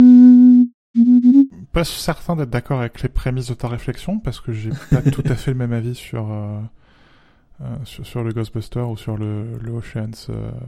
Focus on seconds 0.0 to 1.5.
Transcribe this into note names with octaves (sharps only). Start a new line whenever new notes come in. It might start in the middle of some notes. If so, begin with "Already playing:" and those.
Already playing: B3
A#3
B3
B3
C#4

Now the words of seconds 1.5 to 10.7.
pas certain d'être d'accord avec les prémices de ta réflexion parce que j'ai pas tout à fait le même avis sur, euh, euh, sur, sur le Ghostbuster ou sur le, le Ocean's, euh,